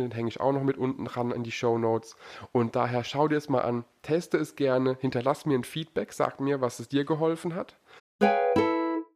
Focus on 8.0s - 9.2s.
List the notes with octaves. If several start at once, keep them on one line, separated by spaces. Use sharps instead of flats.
G#4 B4 C#5 F5 G5 G#5
E4 A4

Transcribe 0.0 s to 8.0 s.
Den hänge ich auch noch mit unten dran in die Show Notes. Und daher schau dir es mal an. Teste es gerne. Hinterlass mir ein Feedback. Sag mir, was es dir geholfen hat.